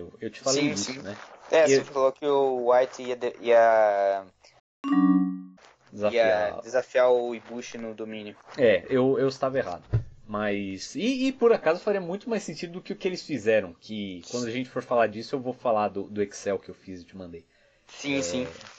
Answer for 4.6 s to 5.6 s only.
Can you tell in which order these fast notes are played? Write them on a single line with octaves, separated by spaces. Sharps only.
C#4 D4 F#3